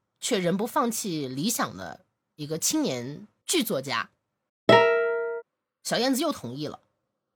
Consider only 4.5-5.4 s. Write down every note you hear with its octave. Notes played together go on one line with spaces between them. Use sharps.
A#4 E5